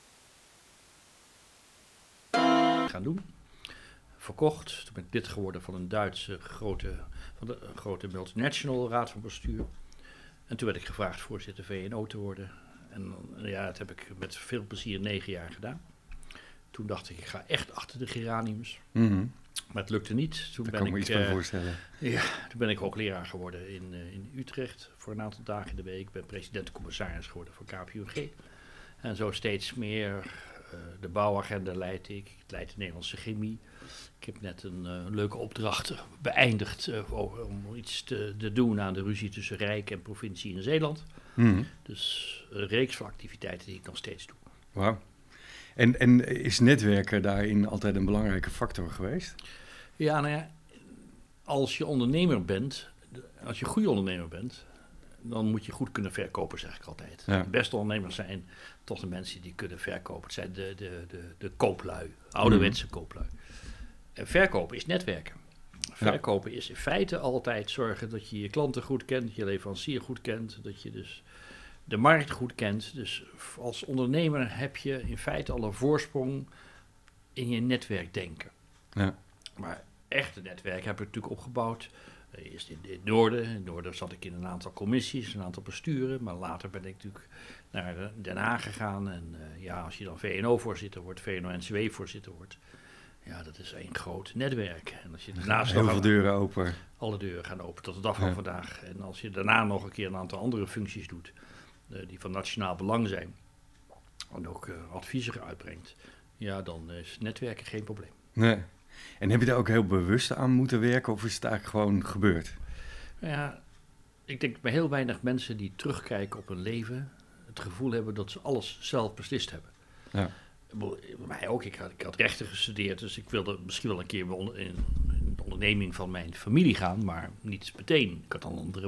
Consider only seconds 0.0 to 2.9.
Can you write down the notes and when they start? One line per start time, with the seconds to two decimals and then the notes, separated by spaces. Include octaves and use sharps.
2.34 E3 C4 F5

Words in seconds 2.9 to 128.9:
gaan doen. Verkocht. Toen ben ik lid geworden van een Duitse grote, van de, een grote multinational raad van bestuur. En toen werd ik gevraagd voorzitter VNO te worden. En ja, dat heb ik met veel plezier negen jaar gedaan. Toen dacht ik, ik ga echt achter de geraniums. Mhm. Maar het lukte niet. Toen Daar ben kan ik me iets eh, voorstellen. ja, toen ben ik hoogleraar geworden in, eh, in Utrecht voor een aantal dagen in de week. Ik ben president-commissaris geworden voor KPUG. En zo steeds meer eh, de bouwagenda leid ik. Ik leid de Nederlandse chemie. Ik heb net een, eh, leuke opdracht beëindigd eh, om iets te, te doen aan de ruzie tussen Rijk en provincie in Zeeland. Mhm. Dus een reeks van activiteiten die ik nog steeds doe. Wauw. En, en is netwerken daarin altijd een belangrijke factor geweest? Ja, nou ja, als je ondernemer bent, als je een goede ondernemer bent, dan moet je goed kunnen verkopen, zeg ik altijd. Ja. De beste ondernemers zijn toch de mensen die kunnen verkopen. Het zijn de, de, de, de kooplui, ouderwetse kooplui. En verkopen is netwerken. Verkopen is in feite altijd zorgen dat je je klanten goed kent, je leverancier goed kent, dat je dus de markt goed kent. Dus als ondernemer heb je in feite al een voorsprong in je netwerkdenken. Ja. Maar echte netwerk heb ik natuurlijk opgebouwd. Eh, Eerst in, in het noorden. In het noorden zat ik in een aantal commissies, een aantal besturen. Maar later ben ik natuurlijk naar eh, Den Haag gegaan. En eh, ja, als je dan VNO-voorzitter wordt, VNO-NCW-voorzitter wordt. Ja, dat is één groot netwerk. En als je daarnaast Heel nog veel deuren open. alle deuren gaan open tot de dag van Ja. vandaag. En als je daarna nog een keer een aantal andere functies doet, eh, die van nationaal belang zijn, en ook eh, adviezen uitbrengt, ja, dan is netwerken geen probleem. Nee. En heb je daar ook heel bewust aan moeten werken of is het eigenlijk gewoon gebeurd? Nou ja, ik denk bij heel weinig mensen die terugkijken op hun leven, het gevoel hebben dat ze alles zelf beslist hebben. Ja. Mij ook, ik had, ik had rechten gestudeerd, dus ik wilde misschien wel een keer in, de onderneming van mijn familie gaan, maar niet meteen. Ik had al een andere